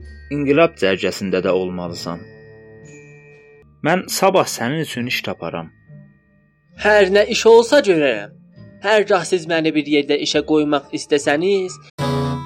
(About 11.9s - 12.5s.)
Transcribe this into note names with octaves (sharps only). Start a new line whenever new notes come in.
E2 C#3 E3 E4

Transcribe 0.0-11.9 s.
inqilab cərgəsində də olmalısan. Mən sabah sənin üçün iş taparam. Hər nə iş olsa görərəm. Hər gah siz məni bir yerdə işə qoymaq istəsəniz,